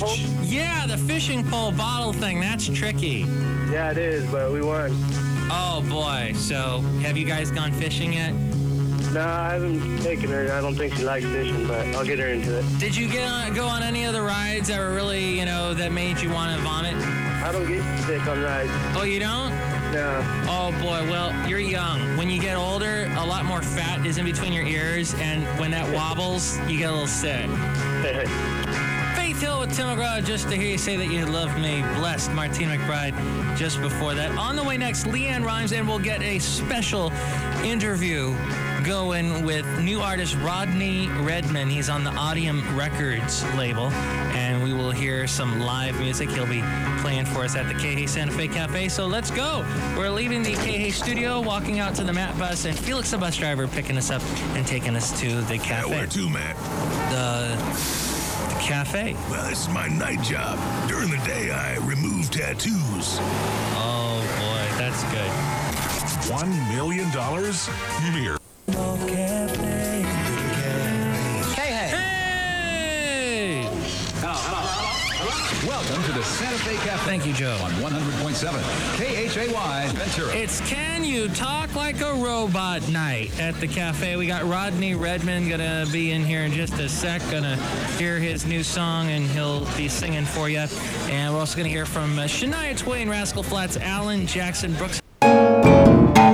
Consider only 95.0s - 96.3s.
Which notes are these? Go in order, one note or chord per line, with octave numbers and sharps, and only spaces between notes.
A2 A#3 C#4 G#5
C2 F2 D#3 A3 C#4 D7
A1 A#2 D3 D#3
A2 D#3 A3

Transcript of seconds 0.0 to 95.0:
fishing pole. yeah, the fishing pole bottle thing. That's tricky. Yeah, it is, but we won. Oh boy. So have you guys gone fishing yet? No, I haven't taken her. I don't think she likes fishing, but I'll get her into it. Did you get on, go on any of the rides that were really, you know, that made you want to vomit? I don't get sick on rides. Oh, you don't? No. Oh boy, well, you're young. When you get older, a lot more fat is in between your ears, and when that wobbles, you get a little sick. Faith with Tim McGraw, just to hear you say that you love me. Blessed Martina McBride just before that. On the way next, LeAnn Rimes, and we'll get a special interview going with new artist Rodney Redman. He's on the Audium Records label, and we will hear some live music. He'll be playing for us at the KH Santa Fe Cafe. So let's go. We're leaving the KH studio, walking out to the Matt bus, and Felix, the bus driver, picking us up and taking us to the cafe. Where to, Matt? The cafe. Well, this is my night job. During the day, I remove tattoos. Oh boy, that's good. One million dollars? Mere. Thank you, Joe. On 100.7 KHAY Ventura. It's Can You Talk Like a Robot night at the cafe. We got Rodney Redman gonna be in here in just a sec. Gonna hear his new song and he'll be singing for you. And we're also gonna hear from uh, Shania Twain, Rascal Flatts, Alan Jackson, Brooks